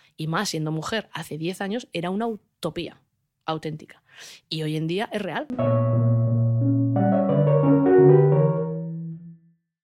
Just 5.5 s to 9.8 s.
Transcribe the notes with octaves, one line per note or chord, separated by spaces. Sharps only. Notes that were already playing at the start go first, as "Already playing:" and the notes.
Already playing: B3
A#2 C#5 E5
A#2
A#2
C#4
G3 D5 F#5
C#5 E5
D3 B4 D5
A#4 C#5
C#4 A#4 C#5
F#4 A#4
D3
G4 B4
E3 A#4 C#5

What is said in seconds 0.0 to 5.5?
y más siendo mujer hace 10 años, era una utopía auténtica. Y hoy en día es real.